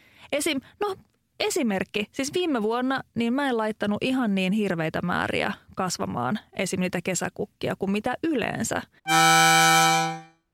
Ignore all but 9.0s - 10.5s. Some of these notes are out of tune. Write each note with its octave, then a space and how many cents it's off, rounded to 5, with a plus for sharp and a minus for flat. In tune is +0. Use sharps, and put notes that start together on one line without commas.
E3 +0 G5 +0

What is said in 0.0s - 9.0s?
esim, no esimerkki, siis viime vuonna niin mä en laittanut ihan niin hirveitä määriä kasvamaan esim. niitä kesäkukkia kuin mitä yleensä.